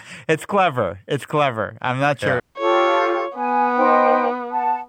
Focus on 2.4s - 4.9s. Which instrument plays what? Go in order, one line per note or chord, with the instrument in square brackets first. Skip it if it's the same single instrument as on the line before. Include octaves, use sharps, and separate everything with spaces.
[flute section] F4 G4 A4 [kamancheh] C#5
[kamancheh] B3 [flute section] G#5
[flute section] D#4 C5 G5
F#5 A5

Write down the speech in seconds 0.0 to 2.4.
It's clever. It's clever. I'm not sure.